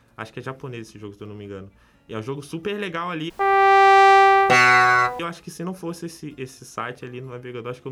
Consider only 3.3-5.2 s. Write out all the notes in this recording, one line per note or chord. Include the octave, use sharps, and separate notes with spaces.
G4
B2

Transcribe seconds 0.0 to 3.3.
Acho que é japonês esse jogo, se eu não me engano. E é um jogo super legal ali.